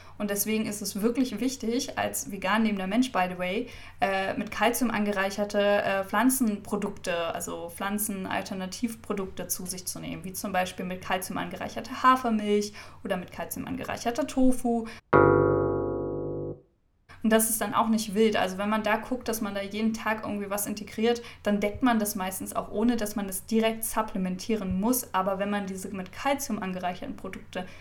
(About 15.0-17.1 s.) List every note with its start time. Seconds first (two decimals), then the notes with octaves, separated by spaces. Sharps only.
15.13 G1 C#3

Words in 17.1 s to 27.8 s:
Und das ist dann auch nicht wild. Also wenn man da guckt, dass man da jeden Tag irgendwie was integriert, dann deckt man das meistens auch ohne, dass man das direkt supplementieren muss. Aber wenn man diese mit Kalzium angereicherten Produkte